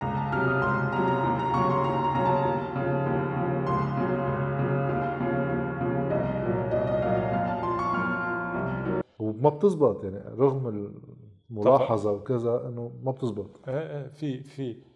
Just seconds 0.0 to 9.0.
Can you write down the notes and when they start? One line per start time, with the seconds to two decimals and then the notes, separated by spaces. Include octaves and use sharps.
0.01 C#2 A#5
0.17 A5
0.32 C3 F#3 F6
0.48 D#6
0.62 C#2 C6
0.92 C3 F#3 A#5
1.08 A#5
1.24 D#2
1.39 A#5
1.54 C#3 F#3 C#6
1.70 C6
1.84 D#2 A#5
2.04 A#5
2.15 C#3 F#3 A#5
2.26 A5
2.45 D#2
2.76 C#3 F3
3.06 D#2
3.36 C#3 F3
3.67 C#2 C6
3.97 C#3 F#3
4.27 C#2
4.59 C#3 F#3
4.89 D#2 F5
5.20 C#3 F3
5.50 D#2
5.81 C#3 F3
6.10 C2 D#5
6.42 A#2 F#3
6.71 C2 D#5
6.87 D#5
7.02 A#2 F#3 F5
7.17 F5
7.32 F#2 F5
7.47 A5
7.63 F3 C6
7.79 C#6
7.93 F#2 F6
8.24 F3
8.54 C2
8.85 D#3 F#3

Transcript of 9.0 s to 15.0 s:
وما بتزبط يعني رغم الملاحظة وكذا إنه ما بتزبط. إيه إيه في في